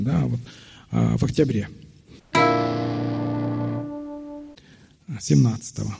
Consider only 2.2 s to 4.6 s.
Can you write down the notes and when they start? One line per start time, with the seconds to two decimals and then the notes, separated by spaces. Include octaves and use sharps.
2.35 A#2 D3 D4 E4 F4 A#4 F5